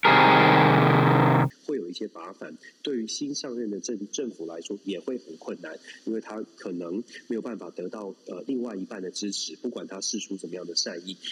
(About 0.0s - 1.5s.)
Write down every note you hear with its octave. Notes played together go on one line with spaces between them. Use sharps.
C3 D#3 G3 G#4 A#4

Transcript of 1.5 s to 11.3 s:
会有一些麻烦，对于新上任的政政府来说也会很困难，因为他可能没有办法得到呃另外一半的支持，不管他试出怎么样的善意。